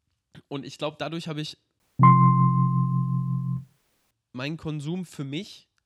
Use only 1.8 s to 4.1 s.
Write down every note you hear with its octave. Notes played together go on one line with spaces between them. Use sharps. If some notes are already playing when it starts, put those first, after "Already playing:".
C3 F3 C6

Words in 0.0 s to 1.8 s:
Und ich glaube, dadurch habe ich